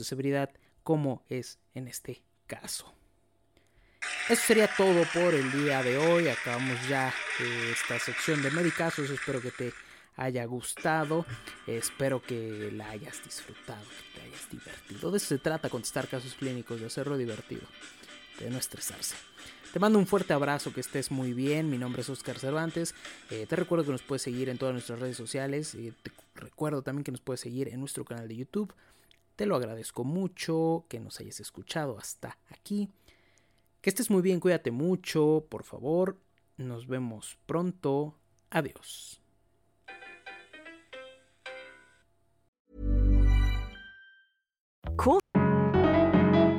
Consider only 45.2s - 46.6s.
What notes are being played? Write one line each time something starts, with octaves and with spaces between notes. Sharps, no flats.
F#2 C#3 G#3
F#1 F#4
D#4
E4
F#2 C#3 G#3 D#4
E4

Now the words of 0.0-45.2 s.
de severidad, como es en este caso. Eso sería todo por el día de hoy. Acabamos ya eh, esta sección de medicazos. Espero que te haya gustado. Espero que la hayas disfrutado, que te hayas divertido. De eso se trata contestar casos clínicos, de hacerlo divertido, de no estresarse. Te mando un fuerte abrazo, que estés muy bien. Mi nombre es Oscar Cervantes. Eh, te recuerdo que nos puedes seguir en todas nuestras redes sociales. Eh, te recuerdo también que nos puedes seguir en nuestro canal de YouTube. Te lo agradezco mucho que nos hayas escuchado hasta aquí. Que estés muy bien, cuídate mucho, por favor. Nos vemos pronto. Adiós. Cool